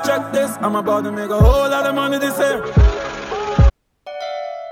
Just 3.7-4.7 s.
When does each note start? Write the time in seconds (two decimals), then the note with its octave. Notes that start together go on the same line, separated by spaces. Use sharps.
4.06 D5 F#5
4.21 E5 F5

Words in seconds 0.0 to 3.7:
Check this. I'm about to make a whole lot of money this year.